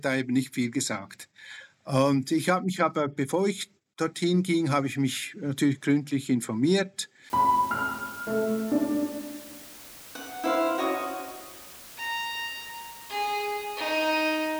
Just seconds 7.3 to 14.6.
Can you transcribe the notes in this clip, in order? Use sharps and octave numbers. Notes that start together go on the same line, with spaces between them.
B5
F6
A3
D4
F#5
E4 C5 F5
F#4 C#5 D#5 C#6
A#5
G#4
D#4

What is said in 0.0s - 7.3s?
da eben nicht viel gesagt. Und ich habe mich aber, bevor ich dorthin ging, habe ich mich natürlich gründlich informiert,